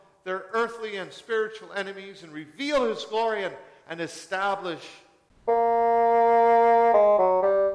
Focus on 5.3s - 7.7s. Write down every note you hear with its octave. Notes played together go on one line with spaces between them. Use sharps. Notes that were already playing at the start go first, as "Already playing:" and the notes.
A#3
G#3
F#3
G3